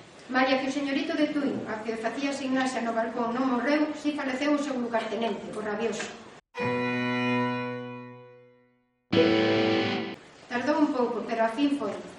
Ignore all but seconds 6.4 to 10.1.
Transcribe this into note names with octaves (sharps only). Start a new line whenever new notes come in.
B2 B4
A2 G3 B3 E4 B4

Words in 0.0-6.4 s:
María que o señorito de Tui, a que facía signaxa no balcón, non morreu, si faleceu o seu lugartenente, o rabioso.